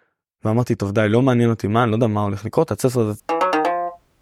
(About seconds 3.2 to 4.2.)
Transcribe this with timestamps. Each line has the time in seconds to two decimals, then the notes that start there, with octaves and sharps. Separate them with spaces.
3.29 E3
3.41 F#3
3.53 D#3
3.65 F3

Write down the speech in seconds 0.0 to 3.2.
ואמרתי טוב די לא מעניין אותי מה אני לא יודע מה הולך לקרות הספר הזה